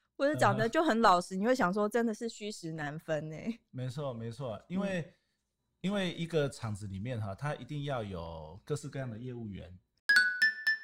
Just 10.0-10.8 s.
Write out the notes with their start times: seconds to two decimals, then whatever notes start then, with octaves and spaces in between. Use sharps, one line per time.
10.09 G#6
10.16 F#6
10.42 A6
10.67 A6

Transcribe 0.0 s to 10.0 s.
或者长得就很老实，呃、你会想说真的是虚实难分呢？没错，没错，因为、嗯、因为一个厂子里面哈，它一定要有各式各样的业务员，